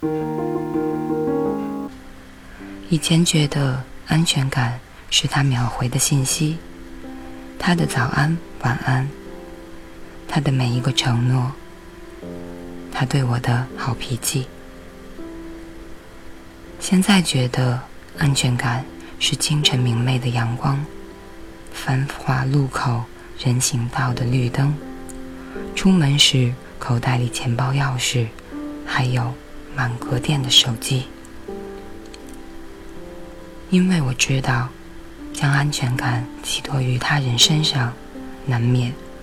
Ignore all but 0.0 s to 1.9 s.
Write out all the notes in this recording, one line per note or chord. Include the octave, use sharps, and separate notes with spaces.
D#3
A#3
F4
F4
D#3
A#3
D#3
C#4
G#3